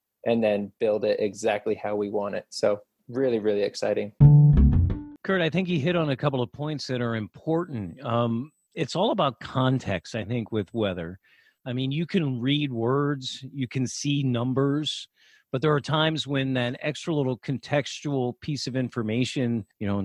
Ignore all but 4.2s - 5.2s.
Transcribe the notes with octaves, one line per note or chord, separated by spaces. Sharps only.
D3 E3
C#2 B3
B1 F2
D4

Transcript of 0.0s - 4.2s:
and then build it exactly how we want it. So really, really exciting.